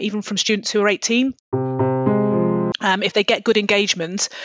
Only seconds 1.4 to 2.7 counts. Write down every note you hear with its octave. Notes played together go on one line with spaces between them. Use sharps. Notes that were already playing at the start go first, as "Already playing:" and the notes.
C3
C3
G#3
F3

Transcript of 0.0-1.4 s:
even from students who are 18.